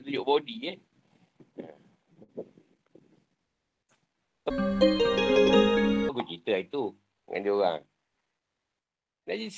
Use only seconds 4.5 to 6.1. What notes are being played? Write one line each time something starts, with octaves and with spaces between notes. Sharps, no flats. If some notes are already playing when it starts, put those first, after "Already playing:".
Already playing: C4 C#5
G3
D#4 C5
A#4
G3
G#4
C4
G#4
G#4
G#3 A#4
C#4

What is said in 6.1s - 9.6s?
aku cerita itu dengan dia orang. Jadi